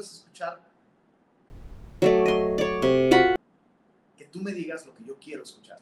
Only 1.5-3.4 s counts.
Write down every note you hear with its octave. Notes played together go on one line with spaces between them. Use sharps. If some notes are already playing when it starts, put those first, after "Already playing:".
F#3 A3 D5
D#5 C6
C#5 D5
C3
F4 F#4 F#5 B5